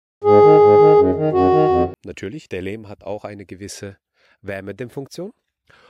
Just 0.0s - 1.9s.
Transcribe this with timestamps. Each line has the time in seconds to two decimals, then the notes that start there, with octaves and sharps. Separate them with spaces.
0.24 G#2 G#4
0.42 D#3
0.60 G#2
0.78 D#3
0.96 F#2
1.15 D#3
1.33 F#2 F#4
1.51 D#3
1.69 F2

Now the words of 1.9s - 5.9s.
Natürlich, der Lehm hat auch eine gewisse Wärmedämmfunktion.